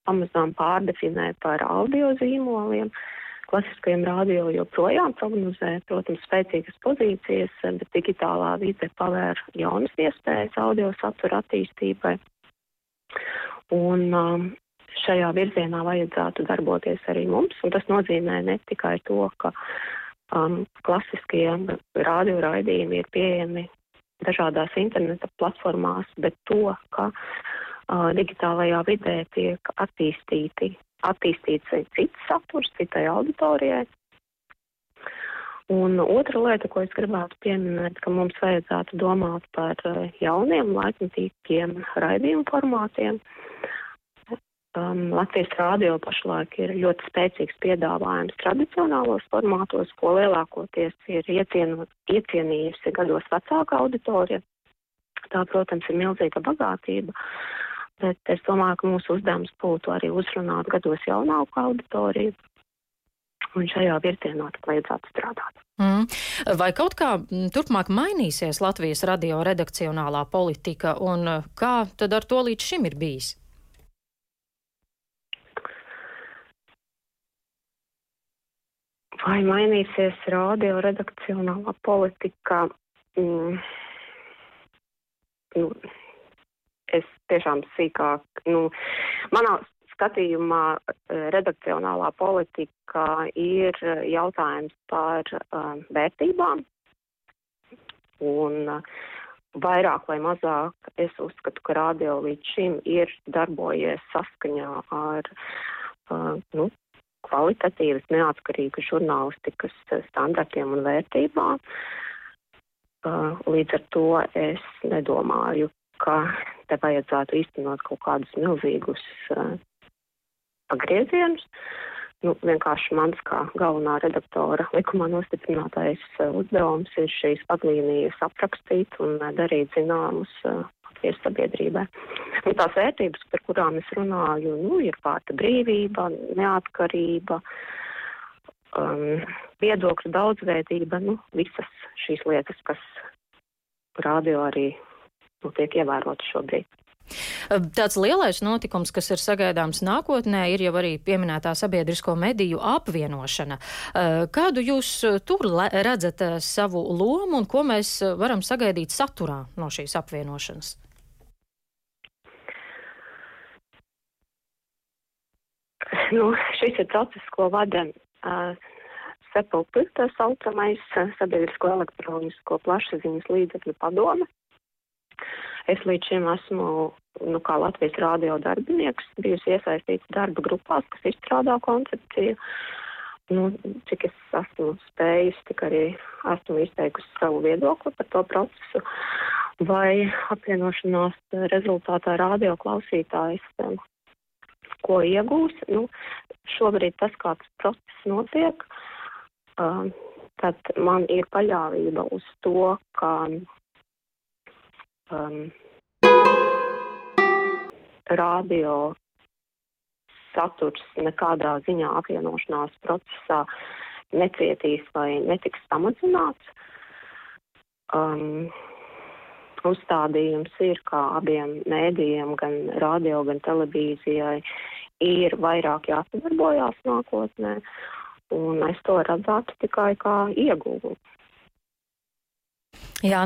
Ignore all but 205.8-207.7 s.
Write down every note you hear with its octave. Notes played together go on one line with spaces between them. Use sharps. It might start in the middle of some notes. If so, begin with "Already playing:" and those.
G#4 B4
C5
G4